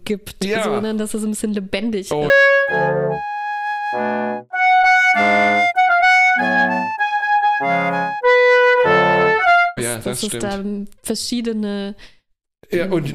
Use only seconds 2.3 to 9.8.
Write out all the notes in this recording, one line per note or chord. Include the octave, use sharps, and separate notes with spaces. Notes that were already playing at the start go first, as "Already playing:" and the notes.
Already playing: C#5
D2 D3 F3 A3 G#5
G#5
B2 A3 D4
F#5
F#5
G#2 G#3 D4 F5
F#5
F5
F#5
A2 F#3 B3 G#5
A5
G#5
G#5
G#5
C#3 F3 G#3 F5
G#5
B4
B4
F2 D3 F#3 A3 A4
F#5
F5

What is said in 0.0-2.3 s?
gibt, Ja. sondern dass es ein bisschen lebendig Oh